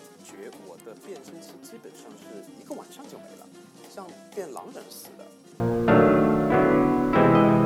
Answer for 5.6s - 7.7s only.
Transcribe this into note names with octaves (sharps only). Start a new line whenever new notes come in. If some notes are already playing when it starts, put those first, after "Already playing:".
Already playing: A#2 F3 A#3
D#3 F#3 A3 D4 F5
D3 F#3 B3 E4
C3 E3 G#3 C4 E4 E5
D#5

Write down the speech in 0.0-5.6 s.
觉我的变声期基本上是一个晚上就没了，像变狼人似的。